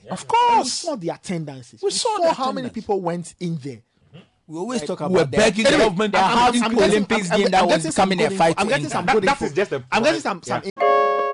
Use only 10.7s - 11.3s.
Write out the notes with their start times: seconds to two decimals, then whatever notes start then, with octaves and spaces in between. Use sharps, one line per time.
10.80 G#4 C#5 D5 F5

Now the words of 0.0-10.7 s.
Of And course. we saw the attendances. We We, saw saw, how many people went in there. We always talk about we're begging Anyway, government- There I'm- have I'm- I'm getting- Olympics I'm- game I'm that was getting some becoming a fight info. I'm getting some That- good that info. is just a- I'm getting some, some yeah.